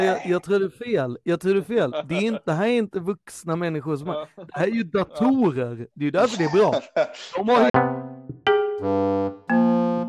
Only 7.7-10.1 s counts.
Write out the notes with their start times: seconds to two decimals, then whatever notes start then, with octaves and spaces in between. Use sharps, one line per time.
7.74 C3 B3
8.47 G4 G#4
8.80 G2
9.50 F3 A#3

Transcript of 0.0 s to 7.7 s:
jag, jag tror det är fel. Jag tror det är fel. Det, är inte, det här är inte vuxna människor som har, det här är ju datorer. Det är ju därför det är bra. De har Ja,